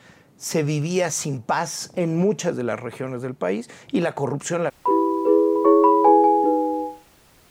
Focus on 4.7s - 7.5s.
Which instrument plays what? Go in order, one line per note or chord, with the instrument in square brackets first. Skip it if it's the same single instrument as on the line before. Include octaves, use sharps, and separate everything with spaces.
[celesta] E4 G4 B4 B5
E4 G#4 B4
B5
E4 G#4 C#5 C#6
B5
E4 G#4 B4 G#5
G#5
D#4 G4 B4